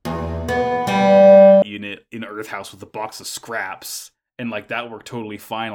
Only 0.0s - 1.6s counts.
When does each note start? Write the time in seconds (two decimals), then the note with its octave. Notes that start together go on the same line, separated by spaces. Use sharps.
0.05 E2
0.48 B3
0.87 G3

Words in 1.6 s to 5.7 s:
unit in Earth House with a box of scraps, and like that worked totally fine